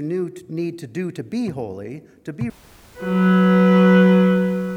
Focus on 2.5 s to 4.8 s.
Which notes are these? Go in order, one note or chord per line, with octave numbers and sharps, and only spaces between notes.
F#3 B4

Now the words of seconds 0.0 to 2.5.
need to do to be holy, to be